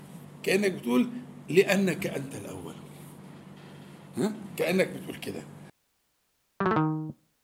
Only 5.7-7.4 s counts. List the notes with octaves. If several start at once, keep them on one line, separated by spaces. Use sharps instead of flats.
G3
F#3
A3
D#3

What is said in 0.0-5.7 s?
كأنك بتقول لأنك أنت الأول. ها؟ كأنك بتقول كده.